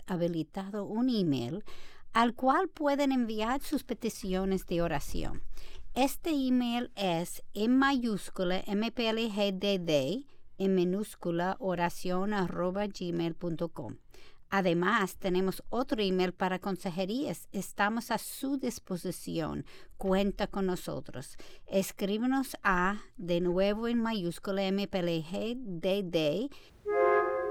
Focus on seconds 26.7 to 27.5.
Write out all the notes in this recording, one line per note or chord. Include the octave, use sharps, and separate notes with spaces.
F4 F#4 G#4 C5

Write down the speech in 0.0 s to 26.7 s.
habilitado un email al cual pueden enviar sus peticiones de oración. Este email es en mayúscula mplgdd en minúscula oración arroba gmail.com. Además, tenemos otro email para consejerías. Estamos a su disposición. Cuenta con nosotros. Escríbenos a, de nuevo en mayúscula, mplgdd